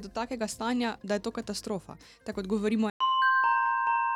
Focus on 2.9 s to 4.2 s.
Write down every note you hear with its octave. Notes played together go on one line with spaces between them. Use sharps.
C6
G6
A#5
A#5
A#5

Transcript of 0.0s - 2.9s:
do takega stanja, da je to katastrofa. Tako kot govorimo